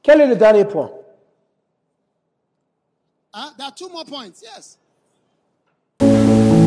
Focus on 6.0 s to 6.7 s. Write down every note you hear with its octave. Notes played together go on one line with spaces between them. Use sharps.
A2 C#4
A2
E3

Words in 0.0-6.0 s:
Quel est le dernier point? Huh? There are two more points. Yes.